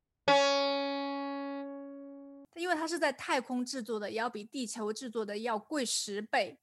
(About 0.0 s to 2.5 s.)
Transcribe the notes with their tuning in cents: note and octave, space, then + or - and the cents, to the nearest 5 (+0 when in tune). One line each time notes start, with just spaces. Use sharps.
C#4 +10